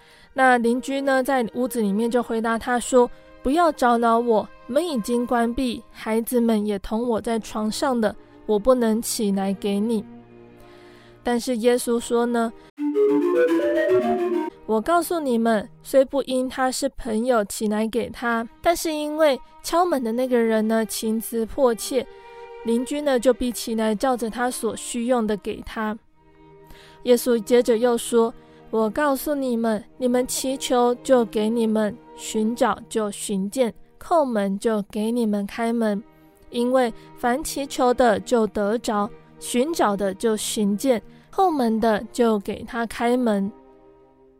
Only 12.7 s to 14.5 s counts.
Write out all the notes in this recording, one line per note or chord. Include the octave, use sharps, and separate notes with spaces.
D4
G#4
D4
F4
B4
E4
D5
D#5
F#4
A#3
F4
D#4